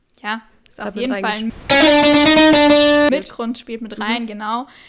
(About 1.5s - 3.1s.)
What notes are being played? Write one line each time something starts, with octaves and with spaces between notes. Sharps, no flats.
C#4
D#4
D4
D4
D4
D#4
D#4
D4
D4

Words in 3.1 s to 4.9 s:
Mitgrund, spielt mit rein, genau.